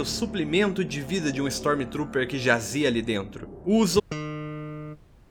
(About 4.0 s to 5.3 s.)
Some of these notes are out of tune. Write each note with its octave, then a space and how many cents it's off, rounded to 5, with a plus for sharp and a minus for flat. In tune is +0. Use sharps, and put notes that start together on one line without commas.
D#3 -45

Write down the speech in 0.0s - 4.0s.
suplemento de vida de um Stormtrooper que jazia ali dentro. Usa